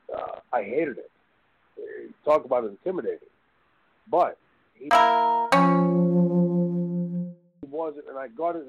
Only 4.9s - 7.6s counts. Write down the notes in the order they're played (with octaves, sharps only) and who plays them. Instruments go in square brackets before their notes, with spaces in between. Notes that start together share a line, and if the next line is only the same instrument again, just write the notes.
[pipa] A#3 E4 A#4
[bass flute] F3 [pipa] C#4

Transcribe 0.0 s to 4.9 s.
uh, I hated it. Talk about intimidating. But he